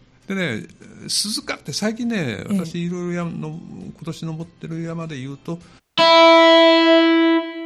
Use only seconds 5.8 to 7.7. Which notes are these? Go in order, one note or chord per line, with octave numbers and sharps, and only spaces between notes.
E4 E5